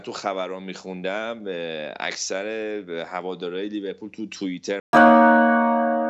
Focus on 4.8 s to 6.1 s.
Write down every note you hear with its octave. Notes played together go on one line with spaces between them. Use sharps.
A#3 D#4 C#5 F#5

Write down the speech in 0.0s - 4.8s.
تو خبرا میخوندم اکثر هوادارهای لیورپول تو توییتر